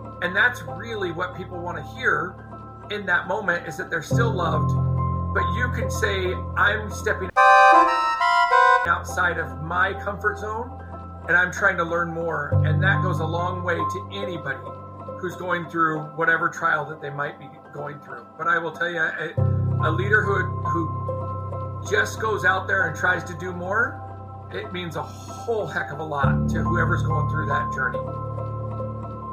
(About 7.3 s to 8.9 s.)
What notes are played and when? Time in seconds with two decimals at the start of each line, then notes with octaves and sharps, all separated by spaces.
7.37 C5 D5 G5 D#6
7.73 E4 F4 C5
7.88 A#5 E6
8.21 F5 B5 C6
8.51 B4 C5 F#5